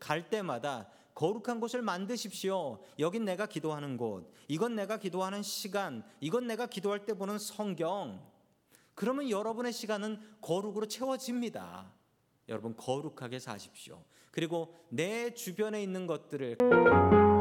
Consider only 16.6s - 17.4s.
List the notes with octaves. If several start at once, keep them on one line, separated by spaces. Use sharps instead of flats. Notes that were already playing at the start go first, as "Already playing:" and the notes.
Already playing: B3
F3 A#4
A#4
F#2 G#4
G#3 G#4